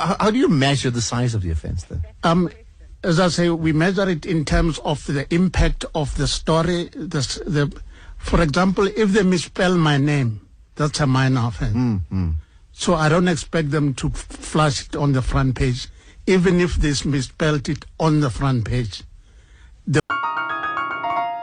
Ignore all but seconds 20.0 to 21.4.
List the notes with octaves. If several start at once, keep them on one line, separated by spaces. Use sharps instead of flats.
C#6 F6
A#5 D#6
C#6 F6
D#6 G#6
D#6 G#6
C#6 F6
C#6 F6
F5 A#5
C#6
F5 A#5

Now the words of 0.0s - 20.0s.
how- how do you measure the size of the offense then? Um, as I say, we measure it in terms of the impact of the story. The, the, for example, if they misspell my name, that's a minor offense. Mm, mm. So I don't expect them to flash it on the front page, even if they misspelled it on the front page. They